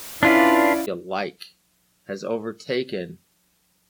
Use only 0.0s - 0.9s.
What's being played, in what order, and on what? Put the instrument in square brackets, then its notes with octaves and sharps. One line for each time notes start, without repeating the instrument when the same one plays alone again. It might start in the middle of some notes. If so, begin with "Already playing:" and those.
[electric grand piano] C#4 D5 F5 [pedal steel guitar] D4 F4 B4 [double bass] E4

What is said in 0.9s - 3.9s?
alike has overtaken